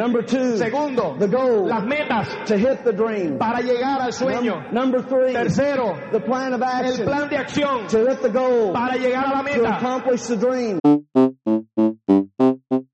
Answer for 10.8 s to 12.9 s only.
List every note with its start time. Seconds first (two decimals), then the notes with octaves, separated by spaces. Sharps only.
10.84 D3
11.15 C3
11.46 A2
11.77 A2
12.09 G2
12.40 C3
12.71 C3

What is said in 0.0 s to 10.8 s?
Number two, Segundo, the goal las metas to hit the dream. para llegar al sueño. Num- number three, Tercero, the plan of el action plan de acción to hit the goal, para llegar a la to meta, accomplish the dream.